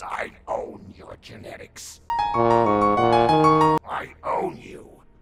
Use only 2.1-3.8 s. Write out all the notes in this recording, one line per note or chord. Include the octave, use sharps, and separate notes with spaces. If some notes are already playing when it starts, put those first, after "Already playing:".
Already playing: A#5
G#5
A#2 C#6
A#5
G#2 C#6
C#6
A#2 F#5
G#5
D#3 G#5
C#6
A#5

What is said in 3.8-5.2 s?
I own you.